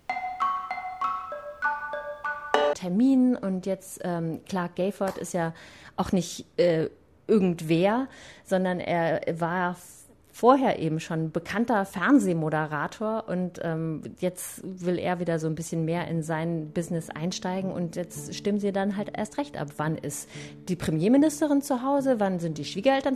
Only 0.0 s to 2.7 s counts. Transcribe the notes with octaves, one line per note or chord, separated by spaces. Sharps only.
F#5
C#6 E6
F#5
C#6 E6
D5
A5 D6 F#6
D5
A5 D6 F#6
D4 A4